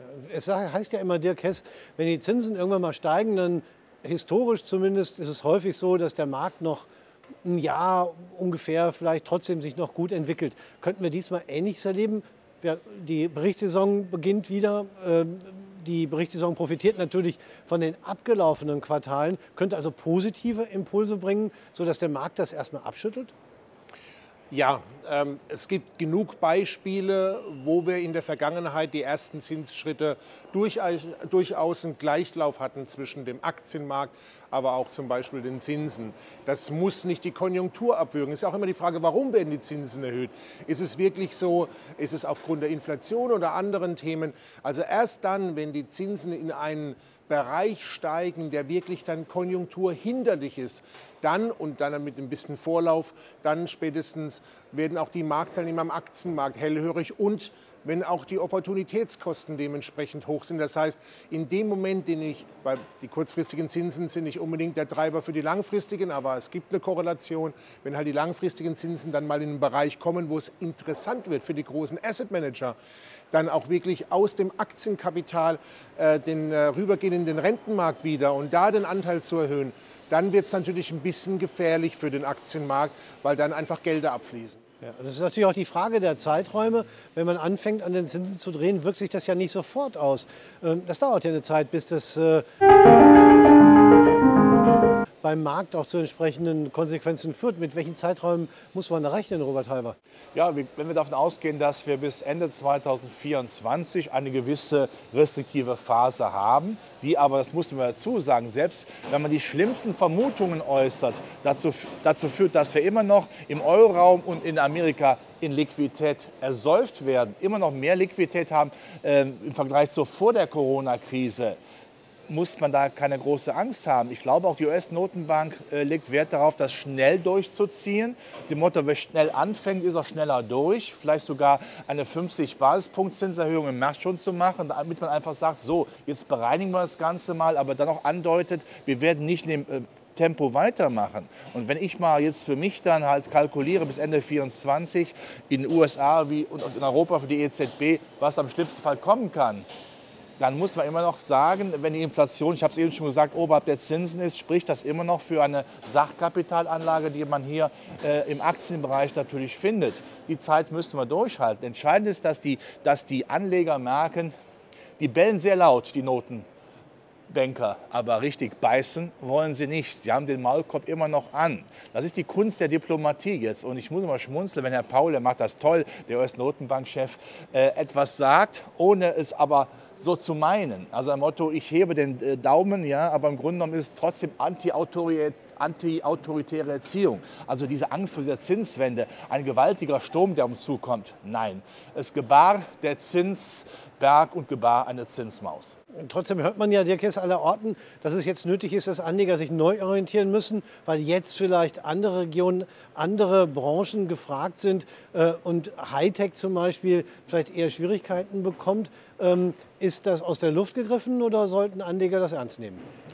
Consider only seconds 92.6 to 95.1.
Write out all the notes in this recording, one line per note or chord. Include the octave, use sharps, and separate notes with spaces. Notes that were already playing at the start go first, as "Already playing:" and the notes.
Already playing: G4
G#4
A#3
D4
G#4
G#4
D4
G#3
G#4
A#4
A#4
C4
G#3
A#3
A#3
A#4